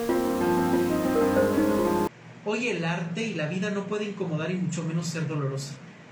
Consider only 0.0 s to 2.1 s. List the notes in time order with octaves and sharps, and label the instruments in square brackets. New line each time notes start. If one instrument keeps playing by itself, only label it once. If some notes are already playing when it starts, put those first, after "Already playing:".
Already playing: [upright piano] A#3
[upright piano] C4 [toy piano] F4
[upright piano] G2
F3
C4
[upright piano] C4 [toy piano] F4
[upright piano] D#4
C4
[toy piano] A#4
[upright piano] G2
[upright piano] G#3 [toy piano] C5
[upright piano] C#4 [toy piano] D#4
[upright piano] G#3
[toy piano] F4
[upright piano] F3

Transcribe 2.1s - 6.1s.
Hoy el arte y la vida no puede incomodar y mucho menos ser dolorosa.